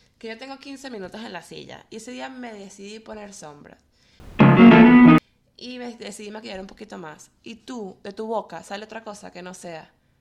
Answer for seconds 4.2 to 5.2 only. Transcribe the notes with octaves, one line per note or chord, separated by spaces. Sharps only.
C#3 F3 G#3
F#3 A#3
E3 A#3 E4 F4 A4
B3
E3 D#4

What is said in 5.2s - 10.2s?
y me decidí maquillar un poquito más y tú, de tu boca, sale otra cosa que no sea,